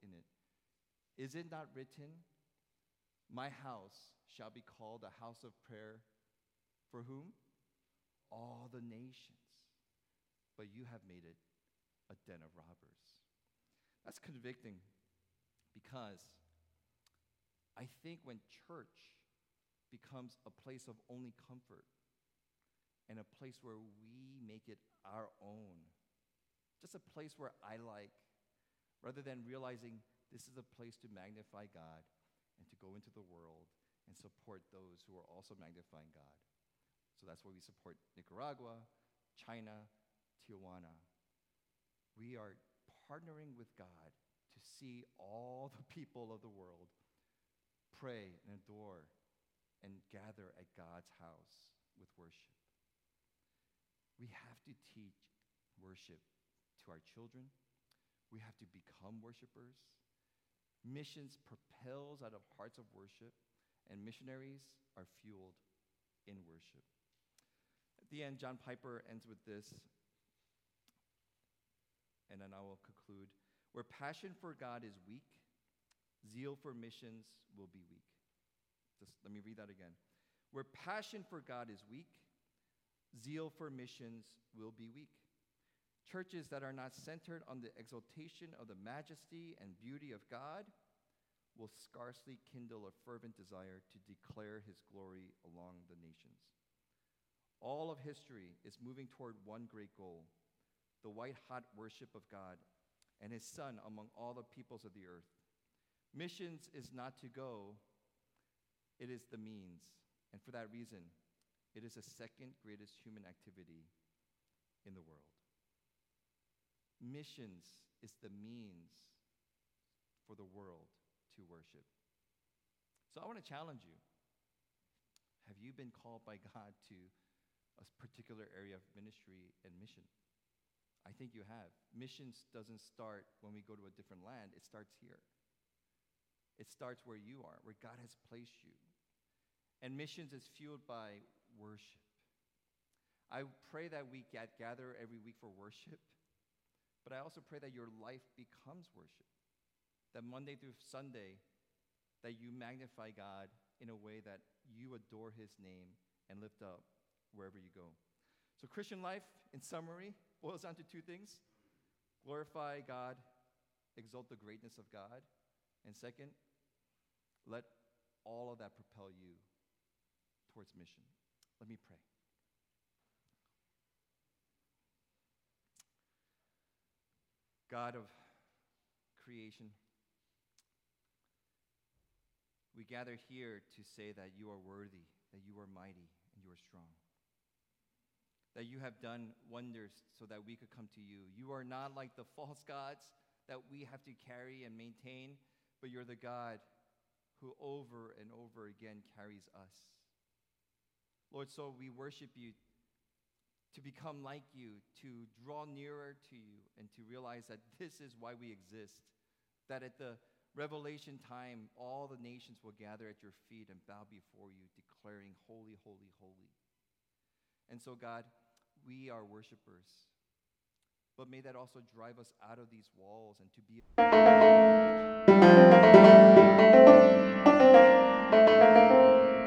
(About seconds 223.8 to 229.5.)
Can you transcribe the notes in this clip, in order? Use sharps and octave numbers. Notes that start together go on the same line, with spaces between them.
A#3
A3
A#3
A3
G3
F3
C4
A#3
A3
G3
A3
G3
A3
C4
D4
D4
C4
A#3
A3
A3
A#3
A#3
C4